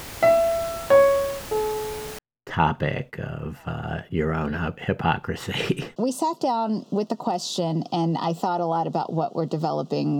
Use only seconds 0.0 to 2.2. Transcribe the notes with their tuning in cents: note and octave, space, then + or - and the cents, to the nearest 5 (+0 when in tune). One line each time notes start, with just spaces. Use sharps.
E5 +20
C#5 +0
A4 -45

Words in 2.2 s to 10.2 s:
topic of uh, your own hypocrisy. We sat down with the question, and I thought a lot about what we're developing